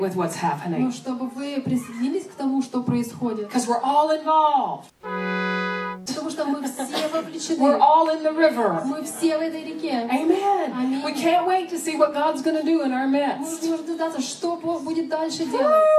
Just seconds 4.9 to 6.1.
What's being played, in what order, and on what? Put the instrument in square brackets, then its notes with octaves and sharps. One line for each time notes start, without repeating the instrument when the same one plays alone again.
[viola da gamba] F#3 [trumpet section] G#4 B4